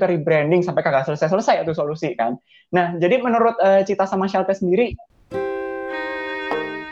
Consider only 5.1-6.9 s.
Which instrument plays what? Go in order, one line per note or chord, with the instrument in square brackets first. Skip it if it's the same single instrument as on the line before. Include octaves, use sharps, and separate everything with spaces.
[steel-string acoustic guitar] E4 G4 [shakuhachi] C5
[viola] D#4
[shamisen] D#3 A3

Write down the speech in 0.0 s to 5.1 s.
ke rebranding sampai kagak selesai-selesai itu solusi kan. Nah, jadi menurut uh, Cita sama Shelter sendiri